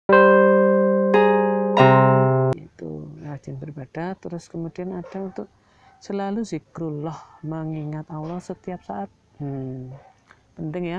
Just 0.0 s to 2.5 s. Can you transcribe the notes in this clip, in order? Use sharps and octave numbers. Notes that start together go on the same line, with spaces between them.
G3 C5
G#4 A#5
C3 E5 A#5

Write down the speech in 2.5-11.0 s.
Yaitu rajin beribadah terus kemudian ada untuk selalu zikrullah mengingat Allah setiap saat. Hmm, penting